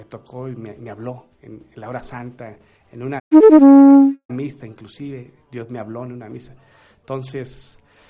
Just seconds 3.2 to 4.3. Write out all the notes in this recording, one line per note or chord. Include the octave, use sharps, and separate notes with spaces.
D#4
A4
D#4
C#4